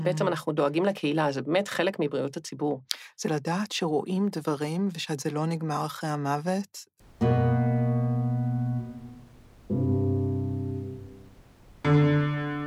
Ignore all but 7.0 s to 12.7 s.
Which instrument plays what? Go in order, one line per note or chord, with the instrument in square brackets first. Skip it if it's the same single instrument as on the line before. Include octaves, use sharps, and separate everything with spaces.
[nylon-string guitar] B2 A#3
[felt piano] G2 C3
[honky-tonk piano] D3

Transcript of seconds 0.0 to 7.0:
ובעצם אנחנו דואגים לקהילה, זה באמת חלק מבריאות הציבור. זה לדעת שרואים דברים ושזה לא נגמר אחרי המוות,